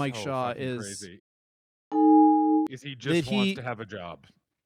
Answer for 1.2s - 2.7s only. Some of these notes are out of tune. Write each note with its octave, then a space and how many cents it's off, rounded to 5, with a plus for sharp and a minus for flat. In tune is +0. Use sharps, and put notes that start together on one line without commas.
D#4 +0 A4 +0 G#5 -15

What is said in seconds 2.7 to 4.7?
is he just wants he- to have a job.